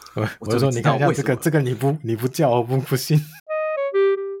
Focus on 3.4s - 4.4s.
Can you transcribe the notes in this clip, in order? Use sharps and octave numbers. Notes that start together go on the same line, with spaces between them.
D#5
C#5
G4
G4